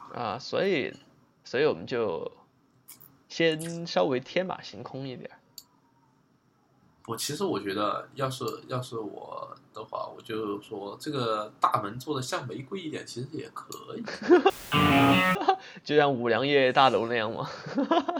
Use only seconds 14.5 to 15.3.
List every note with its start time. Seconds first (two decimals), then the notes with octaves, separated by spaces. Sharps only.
14.74 F#2 D3
14.91 B1 C#3
15.12 F#3